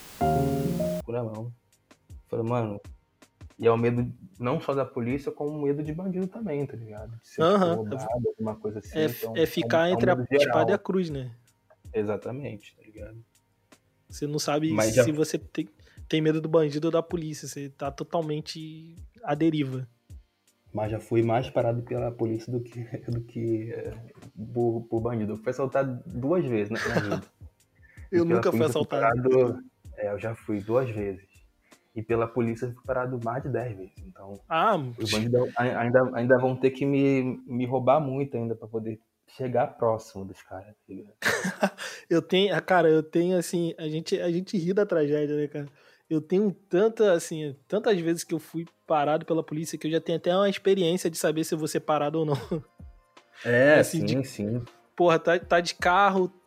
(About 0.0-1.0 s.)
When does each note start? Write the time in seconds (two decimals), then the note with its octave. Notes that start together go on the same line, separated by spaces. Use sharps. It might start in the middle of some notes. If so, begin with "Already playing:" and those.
0.21 D#2 F5
0.36 C#3
0.50 D#2
0.65 F3
0.80 D#5